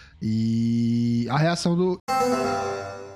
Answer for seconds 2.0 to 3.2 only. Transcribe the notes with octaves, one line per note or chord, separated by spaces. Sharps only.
C4
B3
C3
G2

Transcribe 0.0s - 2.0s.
E a reação do.